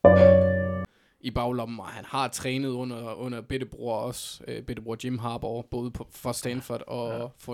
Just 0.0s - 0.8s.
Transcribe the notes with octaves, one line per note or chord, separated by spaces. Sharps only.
F#2 D5
C#5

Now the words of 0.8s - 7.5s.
i baglommen, og han har trænet under, under bedtebror også, øh, bedtebror Jim Harbaugh, både på, for Stanford og ja.